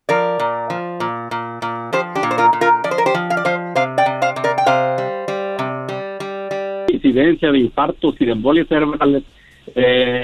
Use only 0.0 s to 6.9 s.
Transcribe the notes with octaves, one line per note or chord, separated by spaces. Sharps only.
F3 A#4 D5
A#2
F3
A#2
A#2
A#2
F3 G4 C5
D4 G4
A#2
C5
F4 A#4
A#2
F4 A#4
F3 D5
C5
A#4
G4 C5
F3
F5
D5
F3 C5 F5
C3 C5 F5
D5 G5
C3
C5 F5
C3
A#4 D5
G5
C3 C5 F5
G3
G3
C3
G3
G3
G3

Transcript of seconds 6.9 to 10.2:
incidencia de infartos y de embolias cerebrales eh,